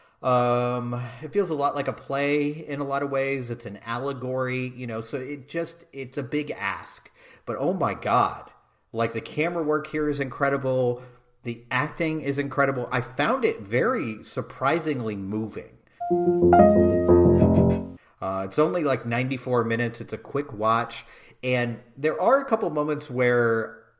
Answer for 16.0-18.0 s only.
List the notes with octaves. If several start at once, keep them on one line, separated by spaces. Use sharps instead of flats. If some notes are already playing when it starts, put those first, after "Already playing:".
Already playing: F5
F3
F3
F2
F5
G#3 D#5
F2
F2
F2
F1
F1
F1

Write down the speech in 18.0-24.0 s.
Uh, it's only like 94 minutes. It's a quick watch. And there are a couple moments where